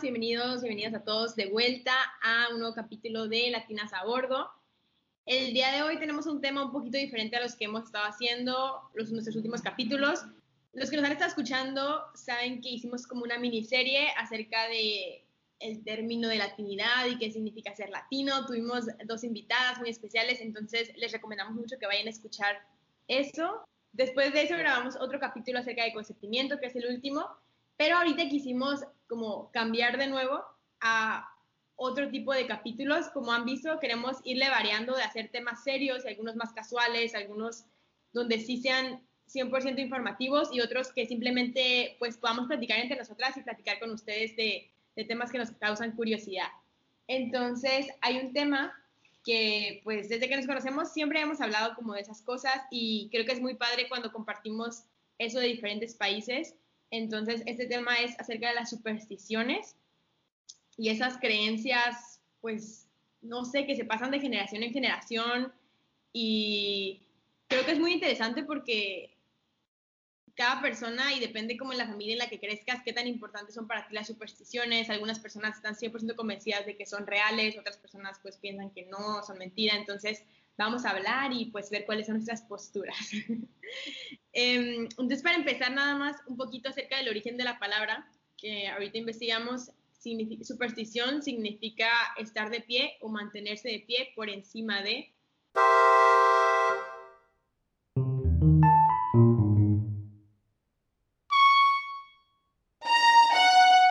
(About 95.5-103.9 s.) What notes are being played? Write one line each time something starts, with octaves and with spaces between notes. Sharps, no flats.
G4 A#4 C5 E5
C3
E2
D#3
A5
B5
A#2
G#2
G#2
C#6
A#5
F#5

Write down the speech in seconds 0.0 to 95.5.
bienvenidos, bienvenidas a todos de vuelta a un nuevo capítulo de Latinas a Bordo. El día de hoy tenemos un tema un poquito diferente a los que hemos estado haciendo los, nuestros últimos capítulos. Los que nos han estado escuchando saben que hicimos como una miniserie acerca de el término de latinidad y qué significa ser latino. Tuvimos dos invitadas muy especiales, entonces les recomendamos mucho que vayan a escuchar eso. Después de eso grabamos otro capítulo acerca de consentimiento, que es el último, pero ahorita quisimos como cambiar de nuevo a otro tipo de capítulos. Como han visto, queremos irle variando de hacer temas serios y algunos más casuales, algunos donde sí sean 100% informativos y otros que simplemente pues podamos platicar entre nosotras y platicar con ustedes de de temas que nos causan curiosidad. Entonces, hay un tema que pues desde que nos conocemos siempre hemos hablado como de esas cosas y creo que es muy padre cuando compartimos eso de diferentes países. Entonces, este tema es acerca de las supersticiones y esas creencias, pues, no sé, que se pasan de generación en generación y creo que es muy interesante porque cada persona y depende como en la familia en la que crezcas, qué tan importantes son para ti las supersticiones. Algunas personas están 100% convencidas de que son reales, otras personas pues piensan que no, son mentiras. Entonces vamos a hablar y pues ver cuáles son nuestras posturas. Em, entonces para empezar nada más un poquito acerca del origen de la palabra, que ahorita investigamos, superstición significa estar de pie o mantenerse de pie por encima de